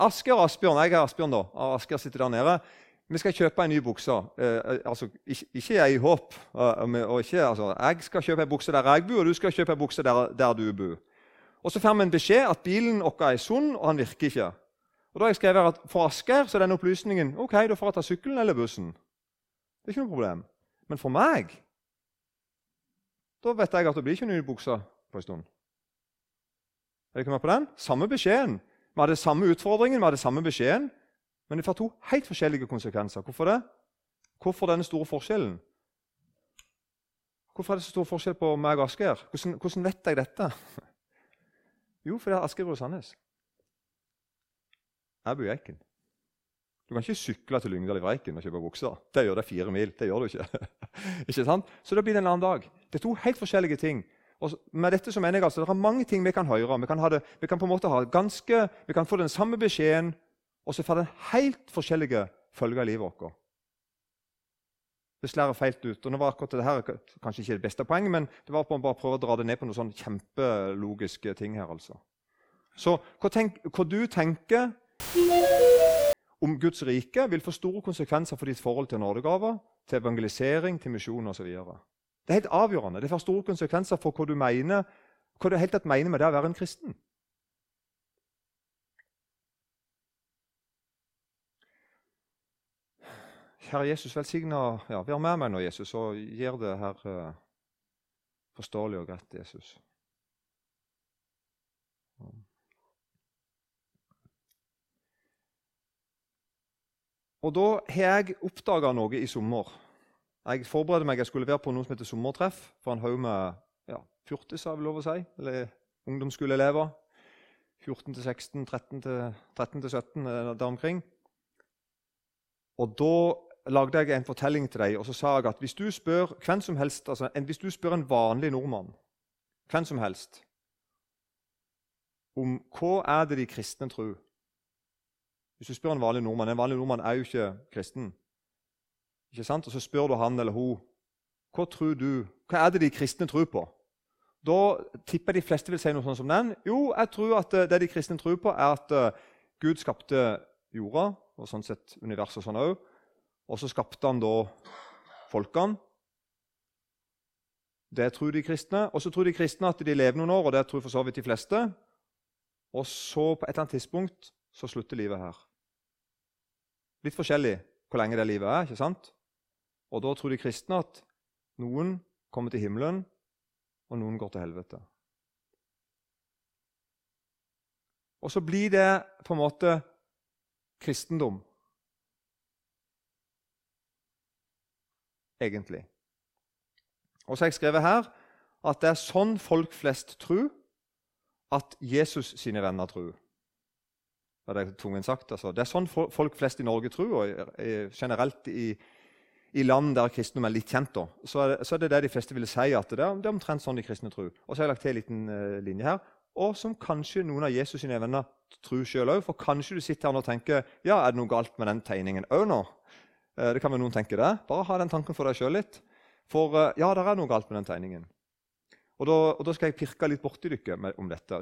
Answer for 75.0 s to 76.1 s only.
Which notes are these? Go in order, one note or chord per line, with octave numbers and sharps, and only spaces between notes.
F4
F5
C#5
B4
E5
D5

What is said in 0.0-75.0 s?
Asker og Asbjørn jeg er Asbjørn da, Asker sitter der nede. Vi skal kjøpe en ny bukse. Uh, altså, ikke, ikke jeg i håp. Og ikke, altså, jeg skal kjøpe en bukse der jeg bor, og du skal kjøpe en bukse der, der du bor. Og Så får vi en beskjed at bilen vår er sunn, og han virker ikke. Og da har jeg skrevet at For Asker så er den opplysningen ok, da får jeg ta sykkelen eller bussen. Det er ikke noe problem. Men for meg da vet jeg at det blir ikke ny bukse på en stund. Er dere med på den? Samme beskjeden. Vi hadde samme utfordringen, vi hadde samme beskjeden, men det får to helt forskjellige konsekvenser. Hvorfor det? Hvorfor denne store forskjellen? Hvorfor er det så stor forskjell på meg og Asgeir? Hvordan, hvordan, vet jeg dette? Jo, fordi Asgeir bor i Sandnes. Jeg bor i Eiken. Du kan ikke sykle til Lyngdal i Veiken og kjøpe bukser. Det gjør det fire mil. Det gjør du ikke. ikke sant? Så da blir det en annen dag. Det er to helt forskjellige ting. Og med dette så mener altså, Det er mange ting vi kan høre. Vi kan, det, vi kan på en måte ha ganske, vi kan få den samme beskjeden, og så får den helt forskjellige følger i livet vårt. Det slår feilt ut. og nå var akkurat det her kanskje ikke det beste poenget, men det var på å bare prøve å dra det ned på noen sånne kjempelogiske ting her. altså. Så hva, tenk, hva du tenker